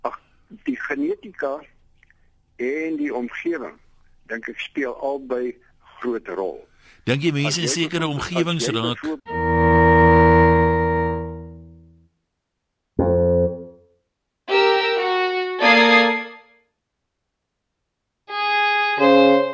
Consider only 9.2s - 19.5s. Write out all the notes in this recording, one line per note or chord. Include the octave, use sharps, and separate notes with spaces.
E2 A#4
F2
G4 A#4 E6
F#4
A#3 A4 D5 D#6 G#6 C7
G#4
C#3 C5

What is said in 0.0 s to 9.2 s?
Ag, die genetika en die omgewing dink ek speel albei groot rol. Dink jy mense in sekere omgewings raak?